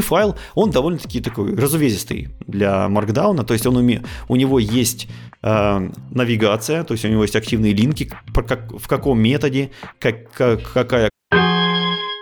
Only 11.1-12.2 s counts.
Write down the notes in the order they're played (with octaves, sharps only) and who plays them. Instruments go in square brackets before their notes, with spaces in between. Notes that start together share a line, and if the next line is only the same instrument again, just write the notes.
[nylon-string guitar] F3 F#4 [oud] G#4 [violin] C6 G#6 [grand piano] G6